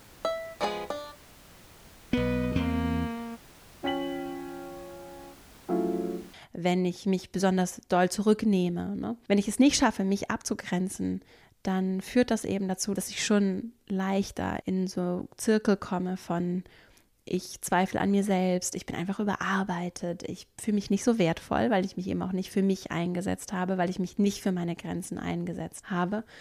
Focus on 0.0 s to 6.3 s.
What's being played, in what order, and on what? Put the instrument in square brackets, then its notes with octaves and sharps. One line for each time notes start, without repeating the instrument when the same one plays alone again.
[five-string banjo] E5
F3 G#3 B3 F4 G#4
D4
[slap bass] B1 B3 [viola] B4 D#5
[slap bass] E2 C4 [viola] A#3
[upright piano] F3 C#4 G5 B6 F#7
F3 F#3 A3 C#4 E4 F4